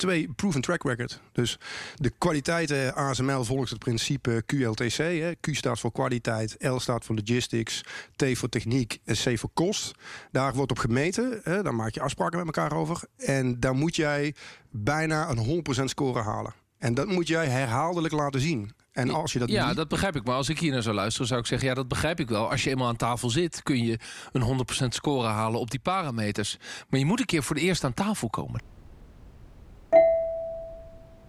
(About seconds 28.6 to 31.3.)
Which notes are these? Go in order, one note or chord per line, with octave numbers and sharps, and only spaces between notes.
E5 F#5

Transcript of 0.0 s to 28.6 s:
Twee, proven track record. Dus de kwaliteiten ASML volgt het principe QLTC. Hè. Q staat voor kwaliteit, L staat voor logistics, T voor techniek en C voor kost. Daar wordt op gemeten. Hè. Daar maak je afspraken met elkaar over. En daar moet jij bijna een 100% score halen. En dat moet jij herhaaldelijk laten zien. En als je dat ja, dat begrijp ik. Maar als ik hier naar zou luisteren, zou ik zeggen: ja, dat begrijp ik wel. Als je eenmaal aan tafel zit, kun je een 100% score halen op die parameters. Maar je moet een keer voor de eerste aan tafel komen.